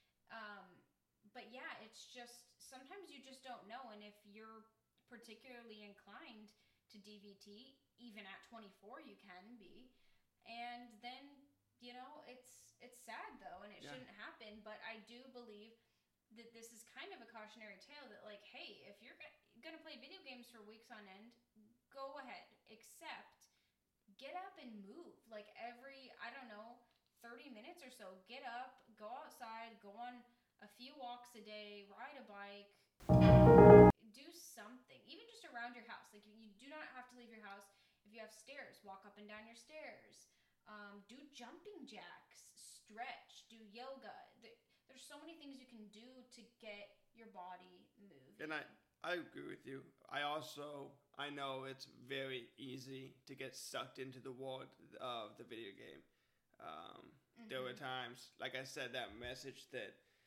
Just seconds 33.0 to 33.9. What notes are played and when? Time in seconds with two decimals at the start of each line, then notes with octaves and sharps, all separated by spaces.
33.09 B1
33.27 B1
33.46 B1 A#4
33.58 G#4
33.64 B1
33.70 G#4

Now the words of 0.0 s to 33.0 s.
Um, but yeah, it's just sometimes you just don't know, and if you're particularly inclined to DVT, even at 24, you can be, and then you know it's it's sad though, and it yeah. shouldn't happen. But I do believe that this is kind of a cautionary tale that like, hey, if you're gonna play video games for weeks on end, go ahead, except get up and move. Like every, I don't know, 30 minutes or so, get up, go outside, go on a few walks a day, ride a bike,